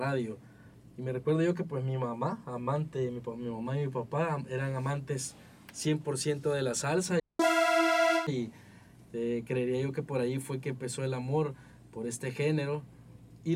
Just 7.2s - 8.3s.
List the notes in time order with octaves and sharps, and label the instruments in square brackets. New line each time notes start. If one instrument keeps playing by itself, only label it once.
[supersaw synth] E4 E5 F5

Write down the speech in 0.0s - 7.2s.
radio. Y me recuerdo yo que pues mi mamá, amante, mi, mi mamá y mi papá eran amantes 100% de la salsa